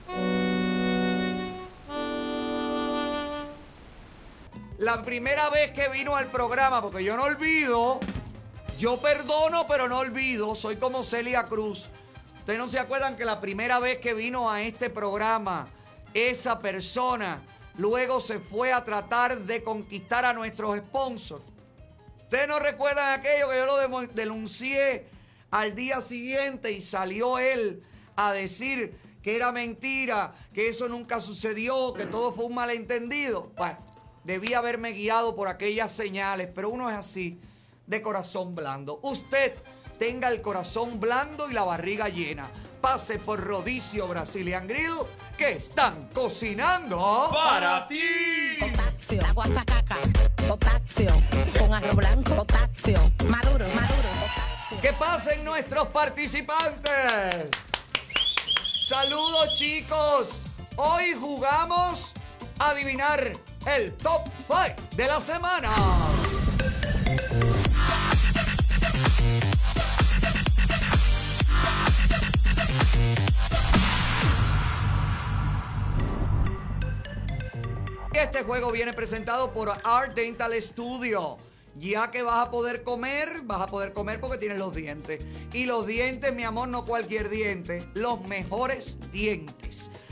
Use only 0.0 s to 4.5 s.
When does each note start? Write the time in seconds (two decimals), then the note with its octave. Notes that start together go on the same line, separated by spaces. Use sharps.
0.08 G2 F#3 B3 F#4
1.88 G3 B3 D4 E4 A4